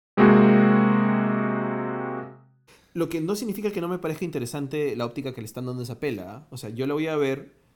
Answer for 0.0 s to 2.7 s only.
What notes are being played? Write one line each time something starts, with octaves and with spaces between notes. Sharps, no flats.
C3 G#3 A#3 C4 F#4 G#4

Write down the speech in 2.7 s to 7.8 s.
Lo que no significa que no me parezca interesante la óptica que le están dando esa pela. ¿ah? O sea, yo la voy a ver